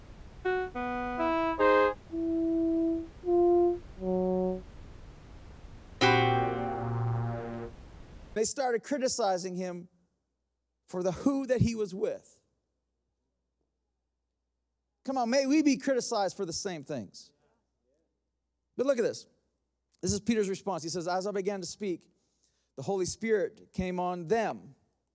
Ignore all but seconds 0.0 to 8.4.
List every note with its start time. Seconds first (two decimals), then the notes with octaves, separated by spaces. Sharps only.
0.45 F#4
0.75 B3
1.19 E4
1.59 D#4 G#4 C5
2.13 E4
3.26 F4
4.00 F#3
6.01 A#2 C4 F#4 G4